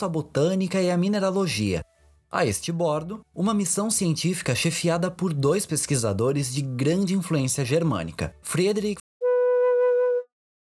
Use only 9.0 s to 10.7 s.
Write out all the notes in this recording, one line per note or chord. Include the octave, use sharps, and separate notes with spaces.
B4